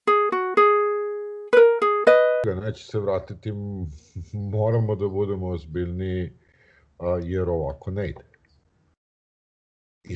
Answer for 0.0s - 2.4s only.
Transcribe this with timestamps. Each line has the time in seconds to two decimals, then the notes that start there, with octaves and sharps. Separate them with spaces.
0.07 G#4
0.32 F#4
0.57 G#4
1.53 B4
1.57 A#4
1.82 G#4
2.07 B4 D#5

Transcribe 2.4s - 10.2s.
ga, neće se vratiti, moramo da budemo ozbiljni, jer ovako ne ide. I